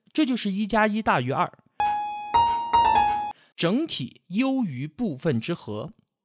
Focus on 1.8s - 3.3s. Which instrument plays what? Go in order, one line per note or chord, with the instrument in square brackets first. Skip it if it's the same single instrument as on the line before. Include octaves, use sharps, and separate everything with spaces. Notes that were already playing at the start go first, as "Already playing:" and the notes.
Already playing: [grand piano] G#5
A#5
A#5
A5
G#5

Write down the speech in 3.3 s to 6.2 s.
整体优于部分之和。